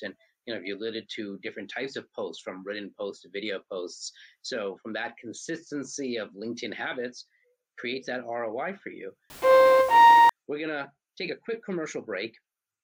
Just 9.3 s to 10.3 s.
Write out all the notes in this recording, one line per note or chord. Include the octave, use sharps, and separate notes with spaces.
C5
A#5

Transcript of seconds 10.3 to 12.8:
We're gonna take a quick commercial break.